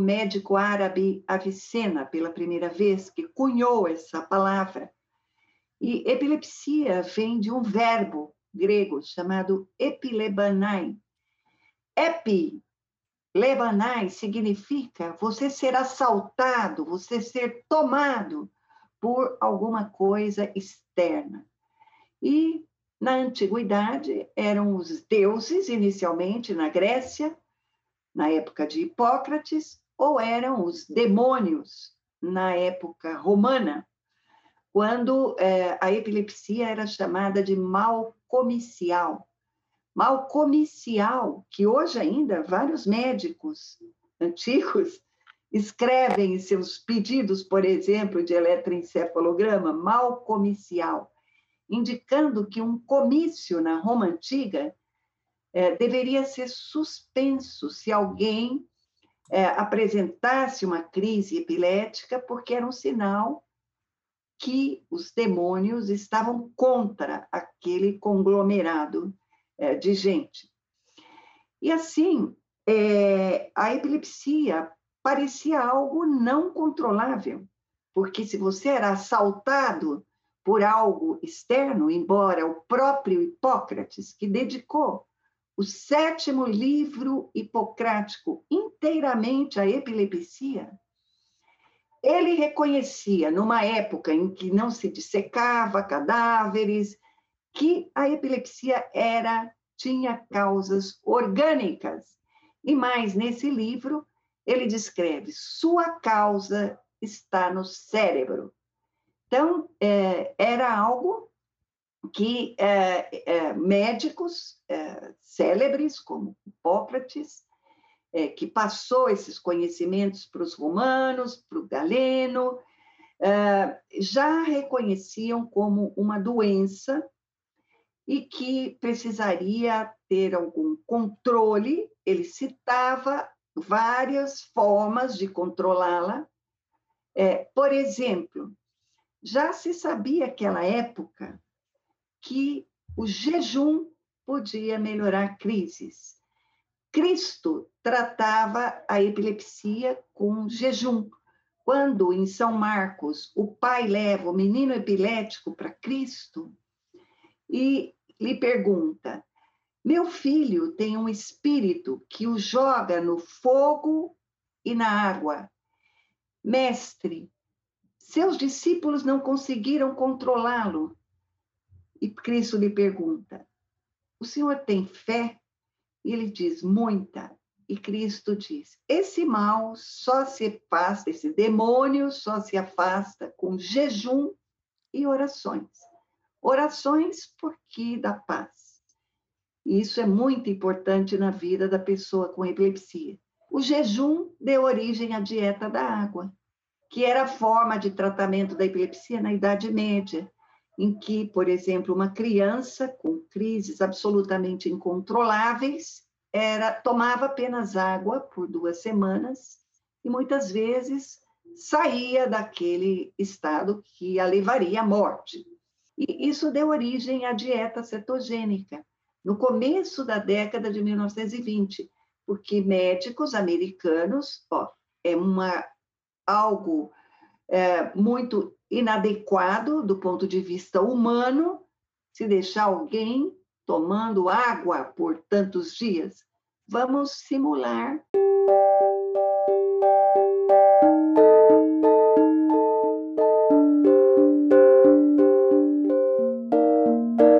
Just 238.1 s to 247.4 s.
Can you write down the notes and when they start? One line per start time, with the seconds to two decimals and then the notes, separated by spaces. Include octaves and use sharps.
238.14 G4
238.48 D5 G5
238.81 G4
239.15 D5 G5
239.48 G4
239.82 D5 G5
240.16 G4
240.49 D5 G5
240.82 D#4
241.16 A4 D#5 A5
241.50 D#4
241.83 A4 D#5 A5
242.17 D#4
242.50 A4 D#5 A5
242.83 D#4
243.18 A4 D#5 A5
243.50 D4
243.85 G4 C5
244.17 D4
244.51 G4 C5
244.84 D4
245.18 G4 C5
245.51 D4
245.84 G4
245.90 C5
246.19 A#3
246.52 D#4 A#4 D5 F5
246.86 A#3
247.18 D#4 A#4 D5 F5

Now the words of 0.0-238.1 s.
médico árabe Avicena, pela primeira vez, que cunhou essa palavra. E epilepsia vem de um verbo grego chamado epilebanai. Epi Lebanai significa você ser assaltado, você ser tomado por alguma coisa externa. E na antiguidade eram os deuses, inicialmente na Grécia, na época de Hipócrates, ou eram os demônios na época romana, quando é, a epilepsia era chamada de mal comicial mal comicial, que hoje ainda vários médicos antigos escrevem em seus pedidos, por exemplo, de eletroencefalograma, mal comicial, indicando que um comício na Roma antiga é, deveria ser suspenso se alguém é, apresentasse uma crise epilética, porque era um sinal que os demônios estavam contra aquele conglomerado é, de gente. E assim, é, a epilepsia parecia algo não controlável, porque se você era assaltado por algo externo, embora o próprio Hipócrates, que dedicou o sétimo livro hipocrático inteiramente à epilepsia, ele reconhecia, numa época em que não se dissecava cadáveres, que a epilepsia era tinha causas orgânicas. E mais, nesse livro, ele descreve: sua causa está no cérebro. Então, é, era algo que é, é, médicos é, célebres, como Hipócrates, é, que passou esses conhecimentos para os romanos, para o Galeno, é, já reconheciam como uma doença e que precisaria ter algum controle. Ele citava várias formas de controlá-la. É, por exemplo, já se sabia naquela época que o jejum podia melhorar crises. Cristo tratava a epilepsia com jejum. Quando em São Marcos o pai leva o menino epilético para Cristo e lhe pergunta: Meu filho tem um espírito que o joga no fogo e na água. Mestre, seus discípulos não conseguiram controlá-lo. E Cristo lhe pergunta: O senhor tem fé? E ele diz: Muita. E Cristo diz: Esse mal só se afasta, esse demônio só se afasta com jejum e orações. Orações porque dá paz. Isso é muito importante na vida da pessoa com epilepsia. O jejum deu origem à dieta da água, que era a forma de tratamento da epilepsia na Idade Média em que, por exemplo, uma criança com crises absolutamente incontroláveis era tomava apenas água por duas semanas e muitas vezes saía daquele estado que a levaria à morte. E isso deu origem à dieta cetogênica no começo da década de 1920, porque médicos americanos, ó, é uma algo é, muito inadequado do ponto de vista humano se deixar alguém tomando água por tantos dias. Vamos simular